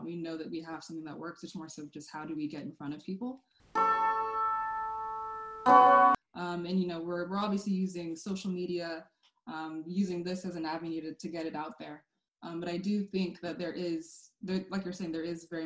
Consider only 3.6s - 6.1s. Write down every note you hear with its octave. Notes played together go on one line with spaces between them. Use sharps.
A4 C#6
B3 C#4 F#4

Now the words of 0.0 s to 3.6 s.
We know that we have something that works. It's more so just how do we get in front of people.